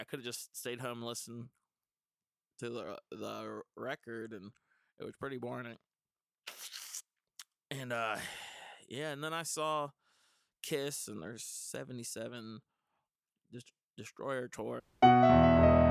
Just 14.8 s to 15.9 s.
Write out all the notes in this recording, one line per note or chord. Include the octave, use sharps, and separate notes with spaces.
B2 F#5
E5
E2
E5
E1
D#5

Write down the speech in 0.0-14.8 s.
I could have just stayed home and listened to the the record, and it was pretty boring. And uh, yeah, and then I saw Kiss and their '77 Destroyer tour.